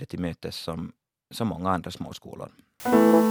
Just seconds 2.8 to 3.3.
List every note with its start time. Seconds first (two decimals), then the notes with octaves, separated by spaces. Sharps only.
2.85 B3
2.93 E3 A3
3.13 E3